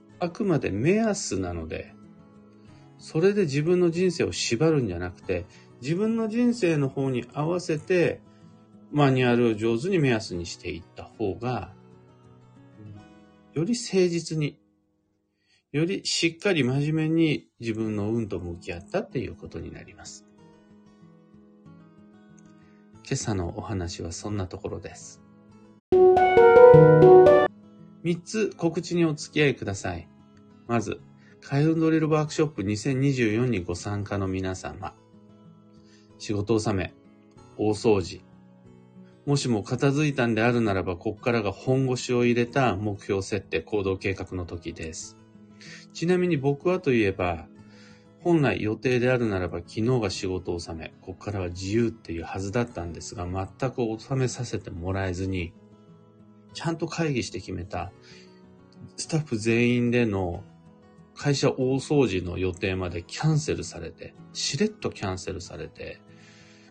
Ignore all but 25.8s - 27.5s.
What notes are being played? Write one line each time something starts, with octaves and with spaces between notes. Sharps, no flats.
F#4
F#5
A#4
B4
D#3
F#4
D5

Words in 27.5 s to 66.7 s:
三つ告知にお付き合いください。まず、開運ドリルワークショップ2024にご参加の皆様。仕事納め、大掃除。もしも片付いたんであるならば、ここからが本腰を入れた目標設定、行動計画の時です。ちなみに僕はといえば、本来予定であるならば昨日が仕事納め、ここからは自由っていうはずだったんですが、全く納めさせてもらえずに、ちゃんと会議して決めた、スタッフ全員での会社大掃除の予定までキャンセルされて、しれっとキャンセルされて、